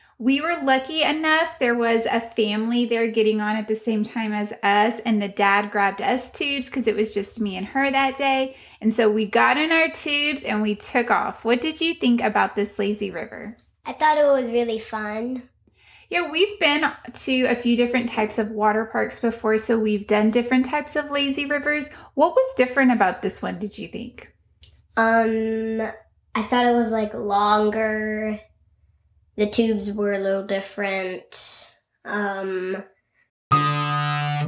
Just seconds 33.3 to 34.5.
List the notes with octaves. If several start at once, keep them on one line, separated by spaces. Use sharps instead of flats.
D3 D#6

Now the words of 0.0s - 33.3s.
We were lucky enough, there was a family there getting on at the same time as us, and the dad grabbed us tubes because it was just me and her that day. And so we got in our tubes and we took off. What did you think about this lazy river? I thought it was really fun. Yeah, we've been to a few different types of water parks before, so we've done different types of lazy rivers. What was different about this one, did you think? Um, I thought it was like longer. The tubes were a little different. Um,